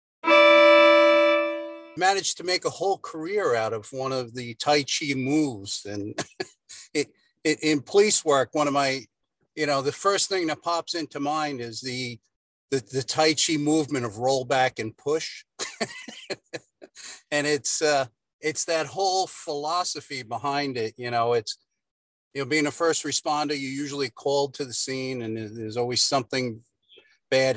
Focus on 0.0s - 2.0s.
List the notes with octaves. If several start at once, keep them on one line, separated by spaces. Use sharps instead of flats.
E4 D5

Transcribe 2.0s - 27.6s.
managed to make a whole career out of one of the tai chi moves. And it, it in police work one of my you know the first thing that pops into mind is the the, the tai chi movement of roll back and push. And it's uh it's that whole philosophy behind it you know it's you know, being a first responder, you're usually called to the scene, and there's always something bad